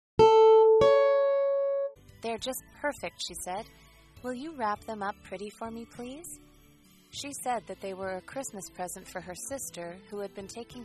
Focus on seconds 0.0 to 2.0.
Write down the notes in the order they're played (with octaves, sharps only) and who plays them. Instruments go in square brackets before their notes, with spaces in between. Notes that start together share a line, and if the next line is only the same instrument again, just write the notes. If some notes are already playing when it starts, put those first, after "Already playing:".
[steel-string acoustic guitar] A4
C#5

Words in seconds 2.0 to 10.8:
They're just perfect, she said. Will you wrap them up pretty for me, please? She said that they were a Christmas present for her sister, who had been taking